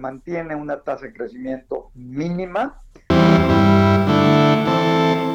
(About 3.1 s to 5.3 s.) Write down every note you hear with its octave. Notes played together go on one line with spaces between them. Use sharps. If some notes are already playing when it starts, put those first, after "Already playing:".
Already playing: E2 E3 G3 C4
G2 G3 E4
D3 A3 E4
E3 C4 A4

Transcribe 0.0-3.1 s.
mantiene una tasa de crecimiento mínima